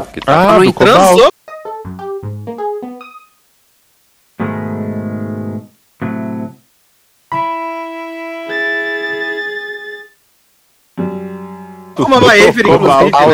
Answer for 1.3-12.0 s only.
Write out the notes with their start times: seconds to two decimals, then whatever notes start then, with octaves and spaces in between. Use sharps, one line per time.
1.48 D#5
1.65 A4
1.85 F#2
1.99 G4
2.23 G#2
2.47 A#3
2.58 G#4
2.82 B3
3.01 D#6
4.40 G#2 B2 D#3 G#3 A3
6.02 A2 C3 F#3
7.32 E4 B5
8.47 G#4 A6
10.98 F#2 G3